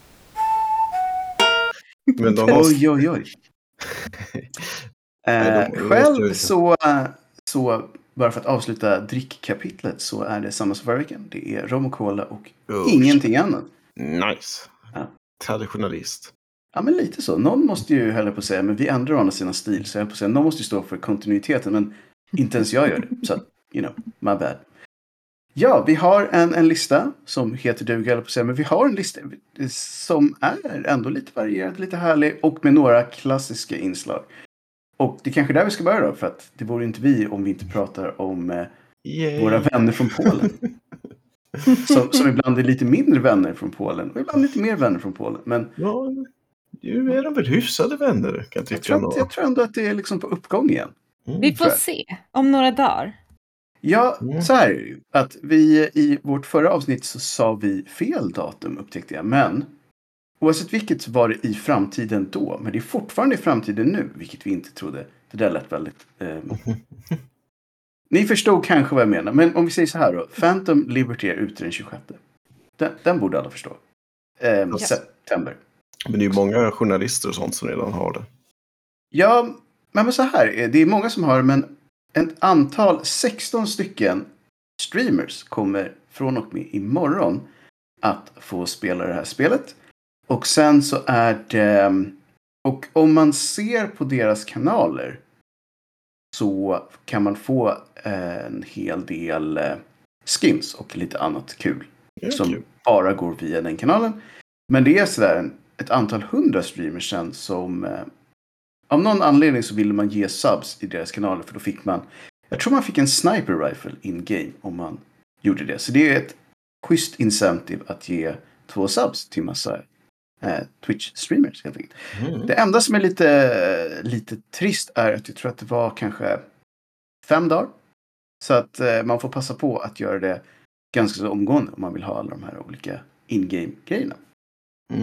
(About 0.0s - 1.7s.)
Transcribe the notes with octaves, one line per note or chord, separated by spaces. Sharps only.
A5
F#5
A#4 E5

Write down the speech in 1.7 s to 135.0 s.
Oj. Men de var, oj, oj, oj. Eh, själv måste så, så, bara för att avsluta drickkapitlet så är det samma som förra veckan. Det är rom och cola och Usch. ingenting annat. Nice. Ja. Traditionalist. Ja, men lite så. Någon måste ju, höll på att säga, men vi ändrar å andra sidan stil. Så jag på att säga, någon måste ju stå för kontinuiteten, men inte ens jag gör det. Så, you know, my bad. Ja, vi har en, en lista som heter duga, jag på säga, men vi har en lista som är ändå lite varierad, lite härlig och med några klassiska inslag. Och det är kanske där vi ska börja då, för att det vore inte vi om vi inte pratar om eh, våra vänner från Polen. som, som ibland är lite mindre vänner från Polen och ibland lite mer vänner från Polen. Men Ja, nu är de väl hyfsade vänner kan jag jag tycka. tror, att, ändå. jag tror ändå att det är liksom på uppgång igen. Mm. Vi får tror jag. se om några dagar. Ja, Mm. så här. Att vi i vårt förra avsnitt så sa vi fel datum upptäckte jag. Men oavsett vilket så var det i framtiden då. Men det är fortfarande i framtiden nu, vilket vi inte trodde. Det där lät väldigt... ehm, Ni förstod kanske vad jag menar. Men om vi säger så här då. Phantom Liberty är ute den 26. Den, den borde alla förstå. Ehm, Ja. September. Men det är ju många journalister och sånt som redan har det. Ja, men så här. eh, Det är många som har men ett antal, 16 stycken streamers kommer från och med imorgon att få spela det här spelet. Och sen så är det... Och om man ser på deras kanaler så kan man få eh, en hel del eh, skins och lite annat kul som kul. bara går via den kanalen. Men det är sådär ett antal hundra streamers sen som eh, av någon anledning så ville man ge subs i deras kanaler för då fick man jag tror man fick en sniper rifle in game om man gjorde det. Så det är ett schysst incentive att ge två subs till massa eh, Twitch-streamers helt enkelt. Mm. Det enda som är lite, lite trist är att jag tror att det var kanske fem dagar. Så att eh, man får passa på att göra det ganska så omgående om man vill ha alla de här olika in-game-grejerna. Mm.